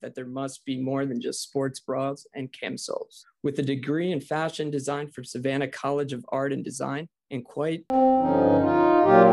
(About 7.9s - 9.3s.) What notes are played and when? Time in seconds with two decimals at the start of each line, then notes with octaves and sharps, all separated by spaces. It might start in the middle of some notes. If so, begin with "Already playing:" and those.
Already playing: C4
8.18 G2 D3 F3 C#4 D#4
8.61 D#4 F4
9.03 A#2 F#3 F4 G4